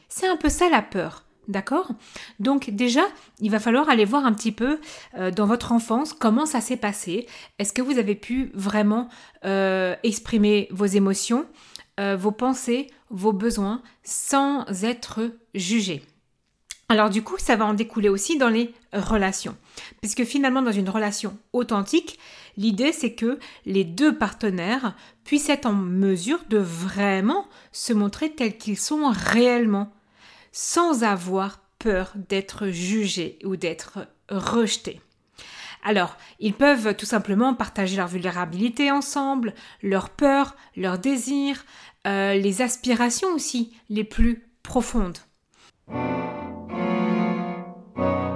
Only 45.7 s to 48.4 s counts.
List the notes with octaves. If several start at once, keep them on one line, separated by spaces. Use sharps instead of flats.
F2 B2 A3 D4
F3 F#3 A3 B3 F4 C#5
F#2 B2 B3 D#4 C#5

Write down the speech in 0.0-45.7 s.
C'est un peu ça la peur. D'accord? Donc déjà, il va falloir aller voir un petit peu euh, dans votre enfance comment ça s'est passé. Est-ce que vous avez pu vraiment euh, exprimer vos émotions, euh, vos pensées, vos besoins sans être jugé? Alors du coup, ça va en découler aussi dans les relations. Puisque finalement, dans une relation authentique, l'idée c'est que les deux partenaires puissent être en mesure de vraiment se montrer tels qu'ils sont réellement, sans avoir peur d'être jugés ou d'être rejetés. Alors, ils peuvent tout simplement partager leur vulnérabilité ensemble, leurs peurs, leurs désirs, euh, les aspirations aussi les plus profondes.